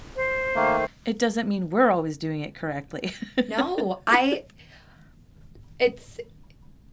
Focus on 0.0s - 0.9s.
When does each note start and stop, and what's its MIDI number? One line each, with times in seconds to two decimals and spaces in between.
0.16 0.85 72
0.55 0.85 51
0.55 0.85 57
0.55 0.77 58